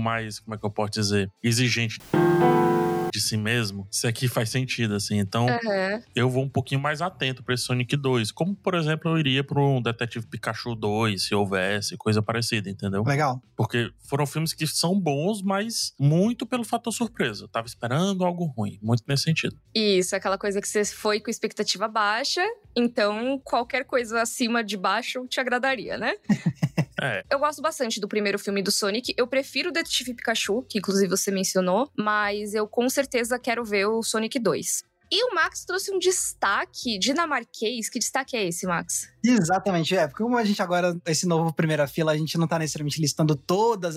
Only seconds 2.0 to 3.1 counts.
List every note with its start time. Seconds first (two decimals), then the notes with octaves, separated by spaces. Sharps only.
2.14 D#3 F3
2.41 A3 B3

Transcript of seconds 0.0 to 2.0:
mais, como é que eu posso dizer, exigente